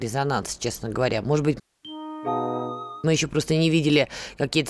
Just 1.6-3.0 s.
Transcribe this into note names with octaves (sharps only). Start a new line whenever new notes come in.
D#4 G7
B2 G#4 F5 A5 D#6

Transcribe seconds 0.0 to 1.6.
резонанса, честно говоря. Может быть,